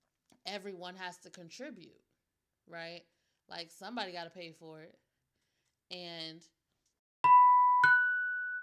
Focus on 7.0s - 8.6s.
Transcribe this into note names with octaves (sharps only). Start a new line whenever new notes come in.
B5
F#6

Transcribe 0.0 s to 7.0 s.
everyone has to contribute, right? Like somebody got to pay for it. And